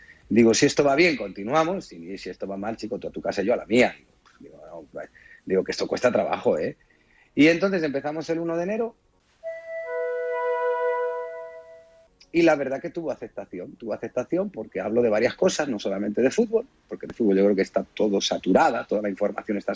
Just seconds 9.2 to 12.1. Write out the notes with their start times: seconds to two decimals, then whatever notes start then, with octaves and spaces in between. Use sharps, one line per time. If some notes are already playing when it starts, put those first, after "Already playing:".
9.44 E5
9.86 B4